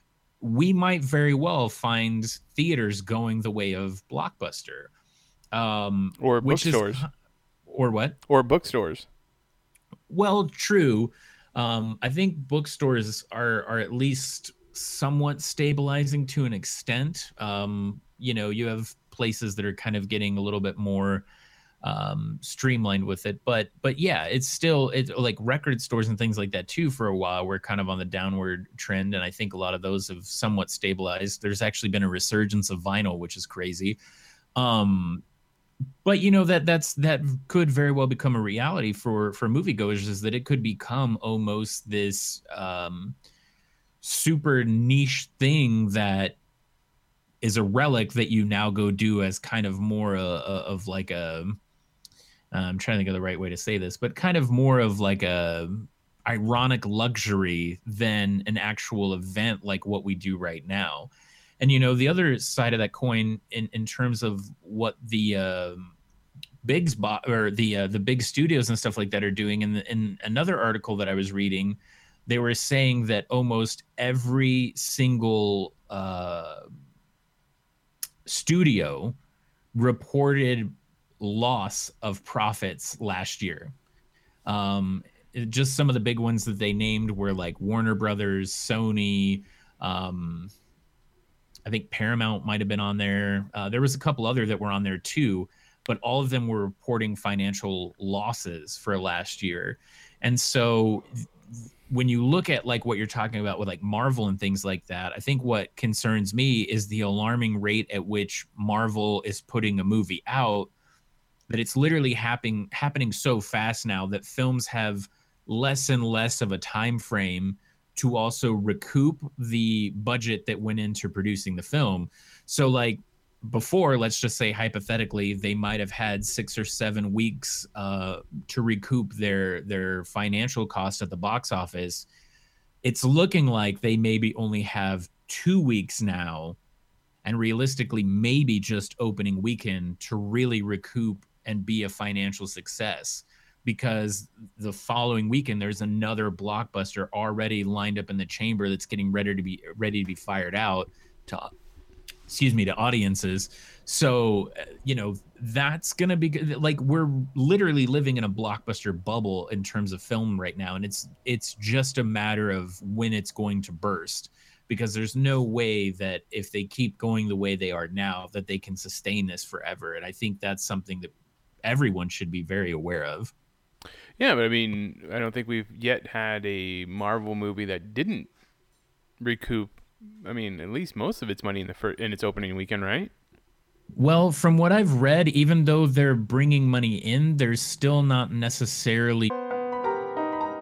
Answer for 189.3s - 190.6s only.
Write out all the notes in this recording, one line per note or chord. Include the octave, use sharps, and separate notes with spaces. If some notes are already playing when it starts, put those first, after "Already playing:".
Already playing: B3 C5 C6
B3
B5
G4 A#4 A#5
D#4
B5
A#5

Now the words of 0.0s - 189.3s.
we might very well find theaters going the way of Blockbuster, um, or bookstores, or what, or bookstores. Well, true um, I think bookstores are are at least somewhat stabilizing to an extent. Um, you know, you have places that are kind of getting a little bit more um, streamlined with it, but but yeah, it's still it's like record stores and things like that too. For a while, we're kind of on the downward trend, and I think a lot of those have somewhat stabilized. There's actually been a resurgence of vinyl, which is crazy. Um, but you know that that's that could very well become a reality for for moviegoers is that it could become almost this um super niche thing that is a relic that you now go do as kind of more a, a, of like a I'm trying to think of the right way to say this, but kind of more of like a ironic luxury than an actual event like what we do right now. And you know, the other side of that coin, in in terms of what the uh, big spot or the uh, the big studios and stuff like that are doing, in the, in another article that I was reading, they were saying that almost every single uh, studio reported loss of profits last year. Um, just some of the big ones that they named were like Warner Brothers, Sony, um, I think Paramount might have been on there. Uh, there was a couple other that were on there too, but all of them were reporting financial losses for last year. And so when you look at like what you're talking about with like Marvel and things like that, I think what concerns me is the alarming rate at which Marvel is putting a movie out that it's literally happening happening so fast now that films have less and less of a time frame to also recoup the budget that went into producing the film. So, like before, let's just say hypothetically, they might have had six or seven weeks uh, to recoup their their financial cost at the box office. It's looking like they maybe only have two weeks now, and realistically, maybe just opening weekend to really recoup and be a financial success because the following weekend there's another blockbuster already lined up in the chamber that's getting ready to be ready to be fired out to excuse me to audiences. So uh, you know that's gonna be like we're literally living in a blockbuster bubble in terms of film right now. And it's it's just a matter of when it's going to burst because there's no way that if they keep going the way they are now that they can sustain this forever. And i think that's something that everyone should be very aware of yeah, but I mean, I don't think we've yet had a Marvel movie that didn't recoup. I mean, at least most of its money in the fir- in its opening weekend, right? Well, from what I've read, even though they're bringing money in, they're still not necessarily